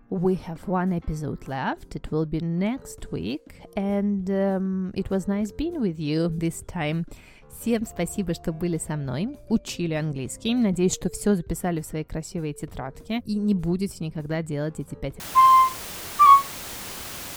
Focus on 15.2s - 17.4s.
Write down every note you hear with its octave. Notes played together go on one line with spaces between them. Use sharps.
C6
D6
C#6